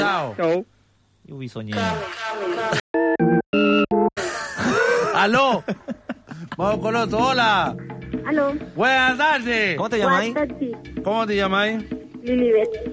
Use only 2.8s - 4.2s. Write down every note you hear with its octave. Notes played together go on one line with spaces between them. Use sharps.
E4 A#4 A5
E3 F3 A#3 G5
G#3 D4 E6 F6
G#3 F4 A4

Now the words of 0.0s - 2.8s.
Chao. Chao. Yo vi soñando.